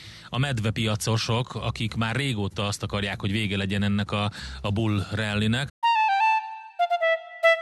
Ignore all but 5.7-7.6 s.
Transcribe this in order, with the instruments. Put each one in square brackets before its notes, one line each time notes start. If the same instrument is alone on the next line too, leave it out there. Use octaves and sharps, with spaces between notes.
[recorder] A#5
A5
G5
A5
F5
F5
E5
E5